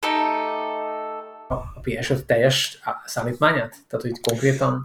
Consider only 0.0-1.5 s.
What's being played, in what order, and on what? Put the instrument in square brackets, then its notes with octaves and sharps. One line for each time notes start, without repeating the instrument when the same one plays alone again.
[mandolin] A3 D#4 G4 A4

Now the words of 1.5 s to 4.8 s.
a PS5 teljes szállítmányát? Tehát, hogy konkrétan?